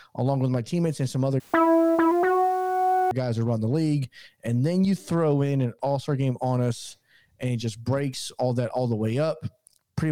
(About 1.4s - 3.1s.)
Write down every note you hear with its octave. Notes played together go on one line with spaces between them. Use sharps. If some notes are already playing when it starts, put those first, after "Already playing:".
E4
E4
F4
F#4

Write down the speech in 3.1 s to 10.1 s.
guys around the league. And then you throw in an all star game on us, and it just breaks all that all the way up. Pretty